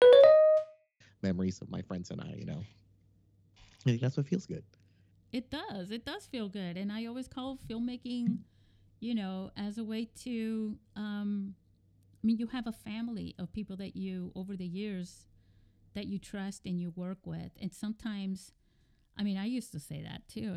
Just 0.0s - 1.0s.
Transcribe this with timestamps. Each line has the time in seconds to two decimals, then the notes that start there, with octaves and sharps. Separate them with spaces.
0.02 B4
0.13 C#5
0.24 D#5